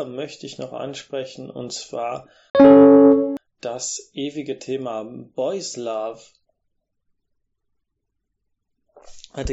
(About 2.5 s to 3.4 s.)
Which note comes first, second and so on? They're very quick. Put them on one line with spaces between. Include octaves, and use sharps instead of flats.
C#5 C#4 A4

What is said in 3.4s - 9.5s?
das ewige Thema Boys Love. Hatte